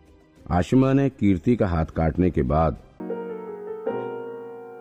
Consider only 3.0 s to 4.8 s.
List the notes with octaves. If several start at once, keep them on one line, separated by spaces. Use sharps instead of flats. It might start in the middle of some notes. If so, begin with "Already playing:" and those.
Already playing: F#3 A#3 D#4
A#4
A4
G#4
A4
B2 G#3 C4 A#4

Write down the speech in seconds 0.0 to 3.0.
आशिमा ने कीर्ति का हाथ काटने के बाद